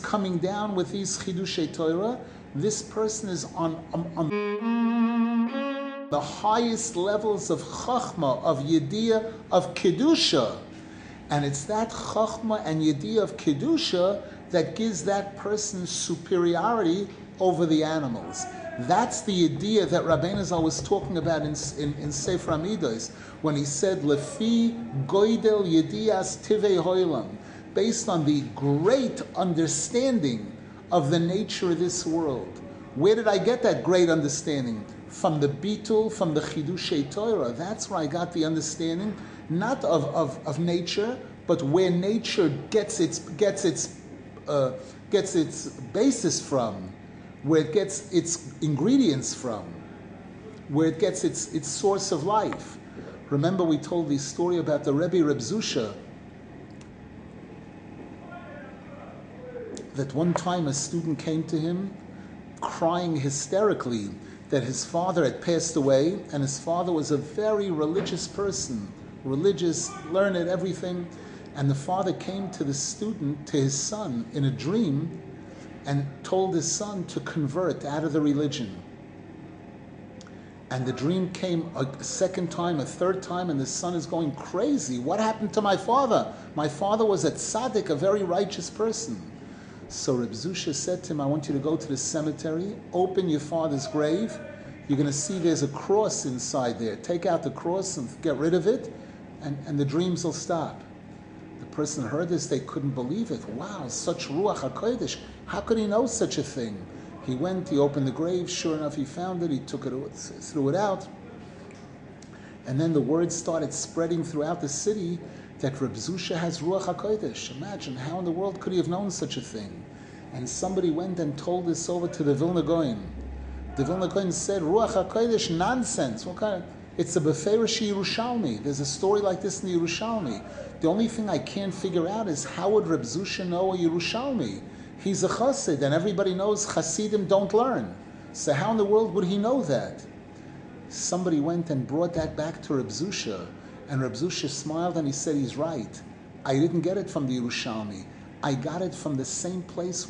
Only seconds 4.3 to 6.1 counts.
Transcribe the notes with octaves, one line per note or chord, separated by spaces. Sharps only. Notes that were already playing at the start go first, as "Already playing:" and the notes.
Already playing: G#3
A#3
C#4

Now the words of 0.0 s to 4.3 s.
coming down with these Chidushei Torah, this person is on, on, on